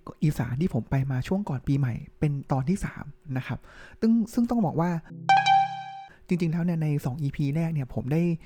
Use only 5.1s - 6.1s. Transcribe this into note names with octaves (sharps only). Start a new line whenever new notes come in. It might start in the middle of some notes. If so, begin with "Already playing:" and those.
Already playing: C3 E3
G5
G#5
G5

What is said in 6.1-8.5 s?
จริง ๆ แล้วเนี่ยใน 2 EP แรกเนี่ยผมได้